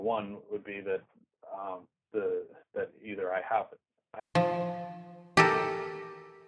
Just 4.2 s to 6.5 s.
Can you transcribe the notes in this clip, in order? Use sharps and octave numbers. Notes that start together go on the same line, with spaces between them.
F3
G4 A4 A#4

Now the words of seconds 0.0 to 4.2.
one would be that um, the that either I have I